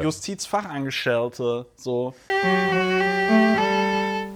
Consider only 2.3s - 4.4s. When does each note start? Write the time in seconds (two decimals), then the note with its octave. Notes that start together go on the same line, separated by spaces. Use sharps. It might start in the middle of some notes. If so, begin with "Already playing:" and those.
Already playing: G4
2.43 F#3
2.71 F#3 F#4
3.00 G4
3.29 A3
3.58 G3 A4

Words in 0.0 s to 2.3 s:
Justizfachangestellte, so.